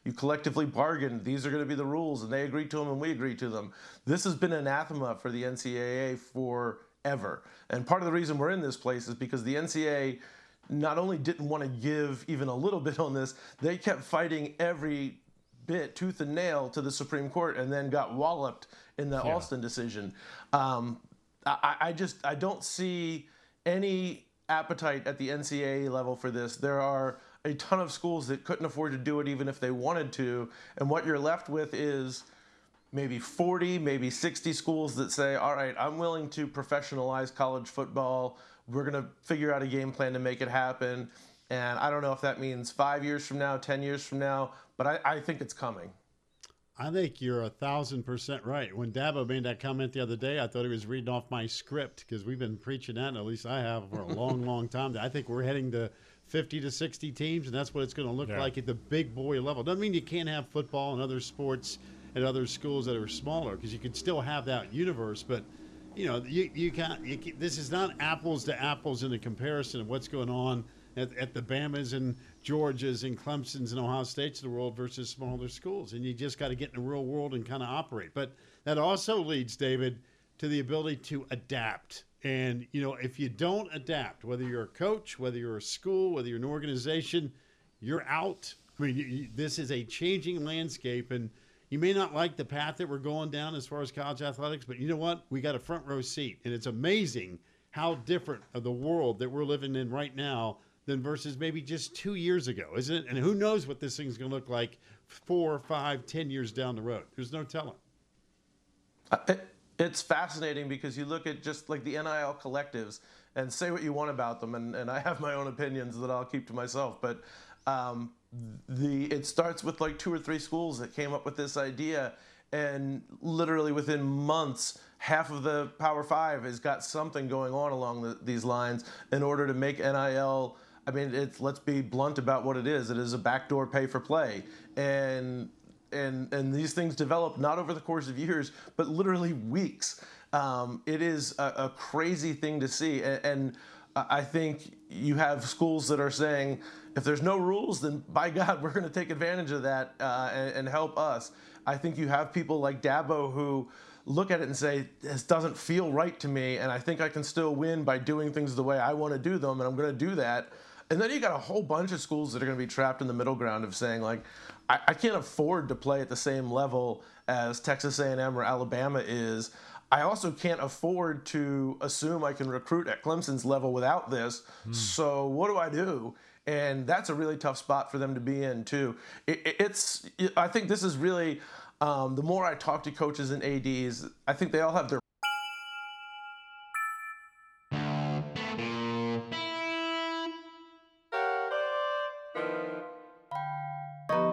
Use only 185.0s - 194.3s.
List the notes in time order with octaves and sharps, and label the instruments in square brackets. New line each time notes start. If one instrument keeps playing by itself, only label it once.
[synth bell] G#5 F6 D7 E7 F#7
E6 A6 D7
[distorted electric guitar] D2
A3 B3
A#2
E4
[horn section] G4 A#4 C#5 F5 F#5
C5 D5
D#3 F3 B3 E4 F4
[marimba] D3 B5 [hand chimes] F5 G5
[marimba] F3 B3 G4 [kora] D#4 B4 [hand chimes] A#5 C#6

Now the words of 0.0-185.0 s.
You collectively bargain. These are going to be the rules, and they agree to them, and we agree to them. This has been anathema for the NCAA forever. And part of the reason we're in this place is because the NCAA not only didn't want to give even a little bit on this, they kept fighting every bit tooth and nail to the Supreme Court and then got walloped in the yeah. Alston decision. Um, I, I just I don't see any appetite at the NCAA level for this. There are a ton of schools that couldn't afford to do it even if they wanted to, and what you're left with is maybe 40, maybe 60 schools that say, all right, I'm willing to professionalize college football. We're going to figure out a game plan to make it happen. And I don't know if that means five years from now, 10 years from now, but I, I think it's coming. I think you're a thousand percent right. When Dabo made that comment the other day, I thought he was reading off my script because we've been preaching that, at least I have for a long, long time. I think we're heading to 50 to 60 teams, and that's what it's going to look yeah. like at the big boy level. Doesn't mean you can't have football and other sports at other schools that are smaller because you can still have that universe, but you know you you can't. You this is not apples to apples in the comparison of what's going on at, at the Bamas and Georgias and Clemson's and Ohio States of the world versus smaller schools. And you just got to get in the real world and kind of operate. But that also leads, David, to the ability to adapt. And, you know, if you don't adapt, whether you're a coach, whether you're a school, whether you're an organization, you're out. I mean, you, this is a changing landscape. And you may not like the path that we're going down as far as college athletics, but you know what? We got a front row seat. And it's amazing how different of the world that we're living in right now than versus maybe just two years ago, isn't it? And who knows what this thing's going to look like four, five, ten years down the road? There's no telling. Uh, it's fascinating because you look at just like the NIL collectives and say what you want about them, and, and I have my own opinions that I'll keep to myself, but um, the it starts with like two or three schools that came up with this idea and literally within months half of the power five has got something going on along the, these lines in order to make nil I mean, it's let's be blunt about what it is. It is a backdoor pay for play, and and and these things develop not over the course of years, but literally weeks. Um, it is a, a, crazy thing to see, and, and, I think you have schools that are saying, if there's no rules, then by God, we're going to take advantage of that uh, and, and help us. I think you have people like Dabo who look at it and say, this doesn't feel right to me, and I think I can still win by doing things the way I want to do them, and I'm going to do that. And then you got a whole bunch of schools that are going to be trapped in the middle ground of saying like, I, I can't afford to play at the same level as Texas A&M or Alabama is. I also can't afford to assume I can recruit at Clemson's level without this. Mm. So what do I do? And that's a really tough spot for them to be in too. It, it's I think this is really um, the more I talk to coaches and ads, I think they all have their